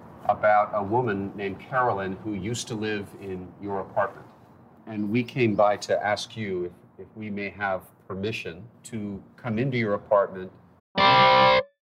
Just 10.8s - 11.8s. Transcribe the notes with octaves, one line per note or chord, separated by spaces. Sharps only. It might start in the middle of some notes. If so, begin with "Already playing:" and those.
G3 C5 D5